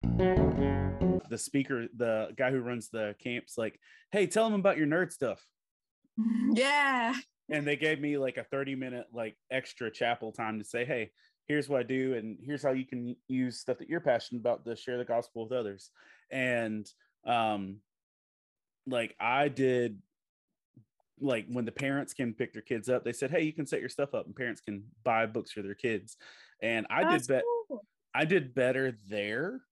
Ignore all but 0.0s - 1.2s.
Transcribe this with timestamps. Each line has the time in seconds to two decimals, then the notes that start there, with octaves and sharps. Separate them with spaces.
0.04 A#1
0.19 F#3
0.36 D#2 C#3 F#3 A3
0.56 F#1 C#3
1.01 F2 F#3